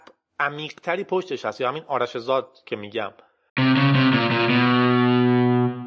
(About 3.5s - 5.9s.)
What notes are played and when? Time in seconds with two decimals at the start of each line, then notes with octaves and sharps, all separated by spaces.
3.58 C3
3.77 C#3
3.95 C3
4.13 A#2
4.31 A#2
4.49 B2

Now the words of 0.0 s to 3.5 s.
عمیقتری پشتش هست. یا همین آرش زاد که میگم.